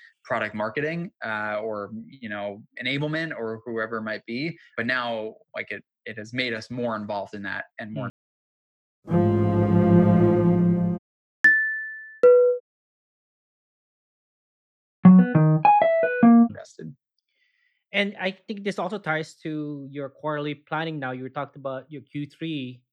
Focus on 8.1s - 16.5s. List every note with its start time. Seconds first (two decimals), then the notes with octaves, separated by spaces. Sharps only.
9.08 A1 G#2 F3
11.44 A6
12.23 B4
15.05 F#3
15.19 B3
15.35 D#3
15.65 G#5
15.82 E5
16.03 B4
16.23 A#3